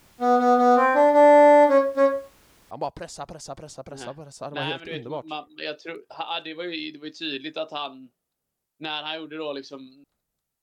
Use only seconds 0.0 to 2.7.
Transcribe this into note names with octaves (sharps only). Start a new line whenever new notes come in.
B3
B3
B3
C4
D4
D4
C#4
C#4